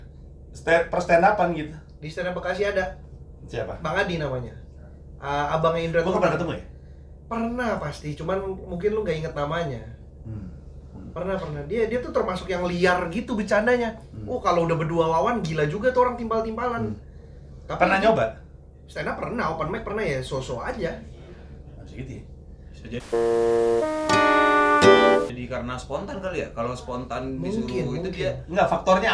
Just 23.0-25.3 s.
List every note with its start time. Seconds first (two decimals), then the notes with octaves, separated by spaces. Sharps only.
23.13 A#2
23.82 D#4
24.09 D4 F#4 G#4
24.82 E2 A#2 E4 G4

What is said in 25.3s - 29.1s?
jadi karena spontan kali ya kalau spontan Mungkin, disuruh itu mungkin. dia Enggak, faktornya